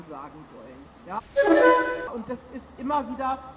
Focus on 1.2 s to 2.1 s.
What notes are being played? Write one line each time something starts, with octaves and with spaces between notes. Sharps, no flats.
C#5
G#4
E4
D5
B4